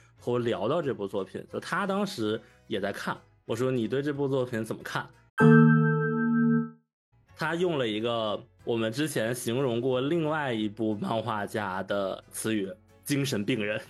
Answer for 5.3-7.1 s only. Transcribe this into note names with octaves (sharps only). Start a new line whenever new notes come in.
D#3 A#3 A4 A5 E6 G6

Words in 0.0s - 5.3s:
和我聊到这部作品，就他当时也在看，我说你对这部作品怎么看？